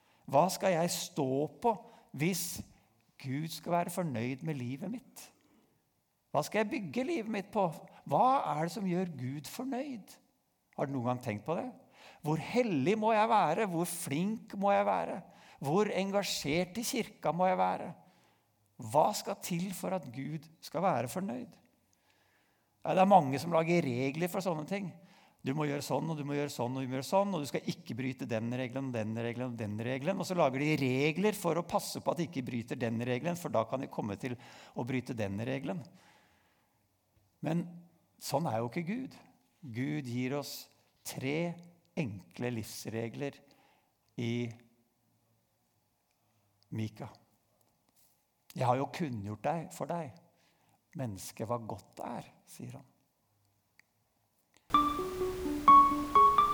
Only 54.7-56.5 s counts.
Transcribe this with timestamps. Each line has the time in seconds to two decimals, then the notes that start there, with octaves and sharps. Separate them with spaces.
54.74 D4 D6
54.99 F#4
55.21 F#4
55.45 D4
55.68 D4 C#6
55.91 D4
56.15 G#4 C#6
56.38 D6